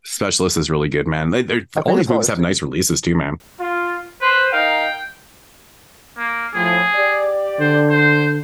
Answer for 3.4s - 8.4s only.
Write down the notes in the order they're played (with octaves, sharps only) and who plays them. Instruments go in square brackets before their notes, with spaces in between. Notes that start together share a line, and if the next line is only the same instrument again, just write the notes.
[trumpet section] F4
[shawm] B4 [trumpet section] C5
[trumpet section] D#4 A#4 F5 [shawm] G5
[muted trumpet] A#3
[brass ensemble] A2 F3 [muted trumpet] G#4
[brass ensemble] G4 D5
[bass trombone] D3 [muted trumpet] C5
[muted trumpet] C5